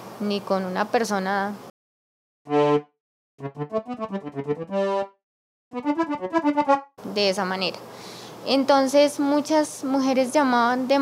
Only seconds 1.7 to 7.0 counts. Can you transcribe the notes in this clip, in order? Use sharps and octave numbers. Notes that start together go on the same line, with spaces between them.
D3
C#3
D3
A3
B3
A3
G3
D3
C#3
D3
E3
G3
B3
D4
E4
D4
F#3
E4
D4
D4
C#4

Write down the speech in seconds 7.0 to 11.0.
de esa manera. Entonces muchas mujeres llamaban